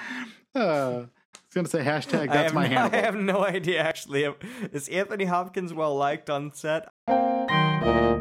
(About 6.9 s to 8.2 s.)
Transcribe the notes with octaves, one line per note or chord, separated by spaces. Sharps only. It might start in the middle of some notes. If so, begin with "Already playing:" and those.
A#3 C4 G5
D#3 F#3 G5 C6 A#6
D2 A#2 E4 A#4 D#5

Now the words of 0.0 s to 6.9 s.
I was going to say hashtag that's my no, handle. I have no idea actually. Is Anthony Hopkins well liked on set?